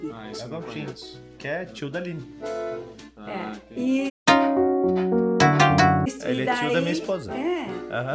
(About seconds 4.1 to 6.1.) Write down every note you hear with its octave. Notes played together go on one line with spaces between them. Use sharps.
C#4 D#4 F4
F#4
F#3
A#3
D3 E4 F#4
F4 G4
F#2
E4 F#4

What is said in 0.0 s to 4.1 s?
Ah, isso É Gauchinho. conheço. que é tio da Aline. Ah, É, entendi.